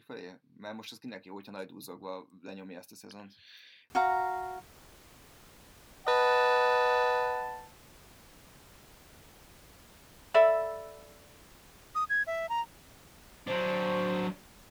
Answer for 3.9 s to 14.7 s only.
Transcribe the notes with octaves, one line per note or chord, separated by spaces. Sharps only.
F#4 F5 A#5
B4 D#5 F#5 A5
A4 D5 E5 B5
D#6
G#6
E5
A#5
F#3 D4 C5